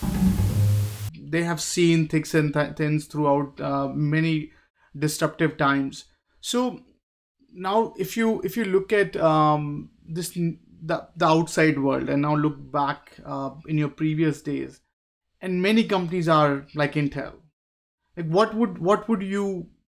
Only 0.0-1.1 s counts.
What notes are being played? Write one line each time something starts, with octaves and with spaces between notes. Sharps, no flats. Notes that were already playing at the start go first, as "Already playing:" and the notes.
G3
F#3
G2
G2
G#2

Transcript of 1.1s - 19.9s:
They have seen thicks and th- thins throughout uh, many disruptive times. So now if you if you look at um, this the, the outside world and now look back uh, in your previous days and many companies are like intel like what would what would you